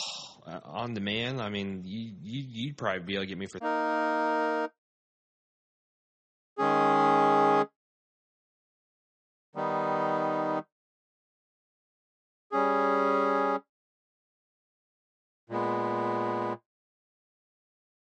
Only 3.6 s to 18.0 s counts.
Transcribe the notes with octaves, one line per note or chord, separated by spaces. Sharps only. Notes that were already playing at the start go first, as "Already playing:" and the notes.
A#3 D#4 A#4
D#3 G#3 C#4 G#4
D#3 G3 B3 D#4
G3 C#4 G#4
A#2 G#3 B3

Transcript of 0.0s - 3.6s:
uh, on demand, I mean, you, you you'd probably be able to get me for